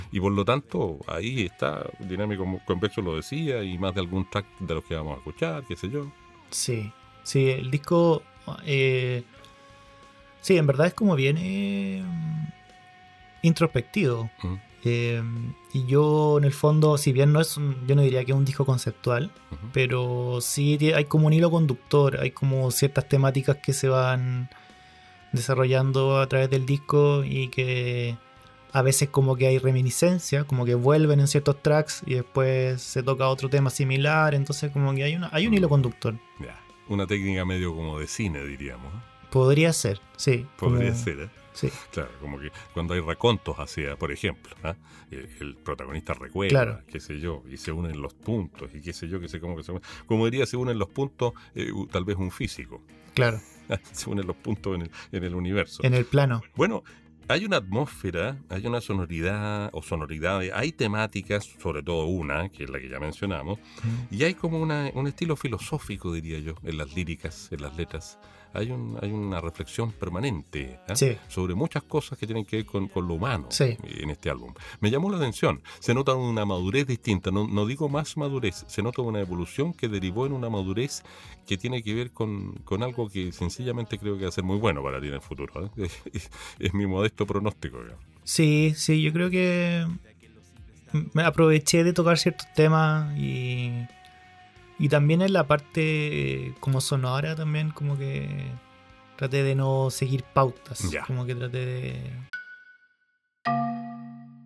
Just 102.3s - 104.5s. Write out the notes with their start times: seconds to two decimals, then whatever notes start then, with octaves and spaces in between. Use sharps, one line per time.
102.33 F#6
103.45 C#3 A#3 F5 A#6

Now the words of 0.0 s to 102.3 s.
Y por lo tanto, ahí está, Dinámico Convexo lo decía, y más de algún track de los que vamos a escuchar, qué sé yo. Sí, sí, el disco. eh, sí, en verdad es como bien eh, introspectivo. Mm. Eh, y yo, en el fondo, si bien no es un, yo no diría que es un disco conceptual, pero sí hay como un hilo conductor, hay como ciertas temáticas que se van desarrollando a través del disco y que a veces como que hay reminiscencia, como que vuelven en ciertos tracks y después se toca otro tema similar, entonces como que hay, una, hay un hilo conductor. Ya. Una técnica medio como de cine, diríamos. ¿Eh? Podría ser, sí. Podría como- ser, ¿eh? Sí, Claro, como que cuando hay racontos hacia, por ejemplo, ¿ah? el, el protagonista recuerda, Claro. qué sé yo, y se unen los puntos, y qué sé yo, qué sé cómo que se unen. Como diría, se unen los puntos, eh, tal vez un físico, claro, se unen los puntos en el, en el universo. en el plano. Bueno, hay una atmósfera, hay una sonoridad o sonoridades, hay temáticas, sobre todo una, que es la que ya mencionamos, y hay como una- un estilo filosófico, diría yo, en las líricas, en las letras. Hay, un, hay una reflexión permanente ¿ah? Sí. sobre muchas cosas que tienen que ver con, con lo humano Sí. en este álbum. Me llamó la atención. Se nota una madurez distinta, no, no digo más madurez, se nota una evolución que derivó en una madurez que tiene que ver con, con algo que sencillamente creo que va a ser muy bueno para ti en el futuro. ¿eh? Es, mi modesto pronóstico. Sí, sí, yo creo que me aproveché de tocar ciertos temas y, y también en la parte como sonora también como que traté de no seguir pautas, como que traté de,